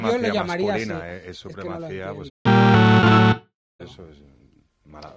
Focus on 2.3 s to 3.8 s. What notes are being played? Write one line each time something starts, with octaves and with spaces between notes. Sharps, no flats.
A#2 G3
A2 F#3
A2 F#3 F4
E4